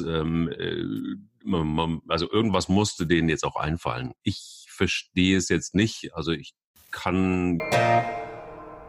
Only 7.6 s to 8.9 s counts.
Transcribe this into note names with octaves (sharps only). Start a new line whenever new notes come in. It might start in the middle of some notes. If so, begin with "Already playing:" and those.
Already playing: C7 D7
A#2 F3 A#3 D#4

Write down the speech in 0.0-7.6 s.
ähm, äh, man, also irgendwas musste denen jetzt auch einfallen. Ich verstehe es jetzt nicht. Also ich kann